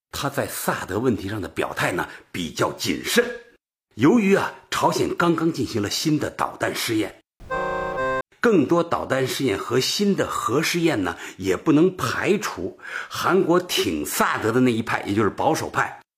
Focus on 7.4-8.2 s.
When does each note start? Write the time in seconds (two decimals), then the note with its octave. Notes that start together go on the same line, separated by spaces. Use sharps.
7.50 D#3 F#3 C5
7.96 C3 C5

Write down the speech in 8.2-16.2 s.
更多导弹试验和新的核试验呢，也不能排除韩国挺萨德的那一派，也就是保守派，